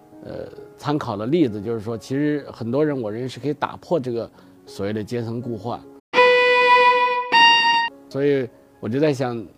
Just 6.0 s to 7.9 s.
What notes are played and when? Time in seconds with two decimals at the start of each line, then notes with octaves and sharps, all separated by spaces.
6.14 B4
7.32 A#5